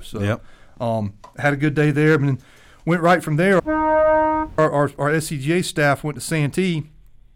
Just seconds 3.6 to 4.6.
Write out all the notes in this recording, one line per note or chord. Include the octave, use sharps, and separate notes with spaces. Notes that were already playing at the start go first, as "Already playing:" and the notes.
D#4